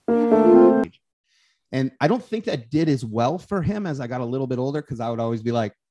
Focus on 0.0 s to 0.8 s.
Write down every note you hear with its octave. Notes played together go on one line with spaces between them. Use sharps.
A#3 D4
D4
A3
F4
C4
C5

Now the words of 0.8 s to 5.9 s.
age. And I don't think that did as well for him as I got a little bit older because I would always be like,